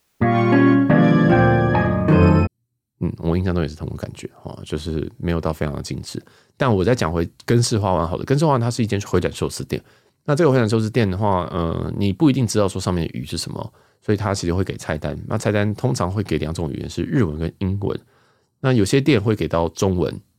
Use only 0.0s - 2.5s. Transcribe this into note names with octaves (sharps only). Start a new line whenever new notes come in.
A#2 G3 F4 C#6
C#4
B2 D3 D#3 F3 G#3 D4 D5 G#6
D2 A#2 F3 C4 G5
F#2 D#5 G#5
F2 D#3 F#3 A3 A4 C5 D#7